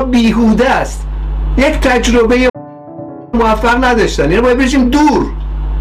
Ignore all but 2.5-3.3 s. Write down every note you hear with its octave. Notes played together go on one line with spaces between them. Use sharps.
D3 D4
E3 E4
D3 D4
C#3 C#4